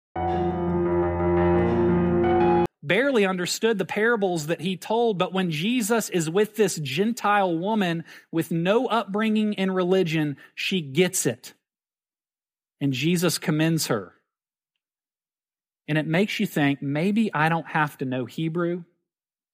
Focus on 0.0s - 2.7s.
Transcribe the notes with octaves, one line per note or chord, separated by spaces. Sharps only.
F2 F#5
F3
F3
F3
F2
F2
F2
F2
A#2
F3
F3
F3
F3 F#5
F3 G#5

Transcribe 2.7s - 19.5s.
barely understood the parables that he told, but when Jesus is with this Gentile woman with no upbringing in religion, she gets it and Jesus commends her. And it makes you think maybe I don't have to know Hebrew.